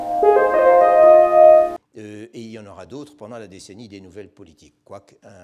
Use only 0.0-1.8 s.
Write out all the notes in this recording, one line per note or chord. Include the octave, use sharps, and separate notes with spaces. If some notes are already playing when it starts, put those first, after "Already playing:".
Already playing: A#3 C4 D#4 F4
G#4
D#4 C5
F4 D#5
C5
A#4
G#4 D#5
F4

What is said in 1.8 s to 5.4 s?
euh, et il y en aura d'autres pendant la décennie des nouvelles politiques, quoique à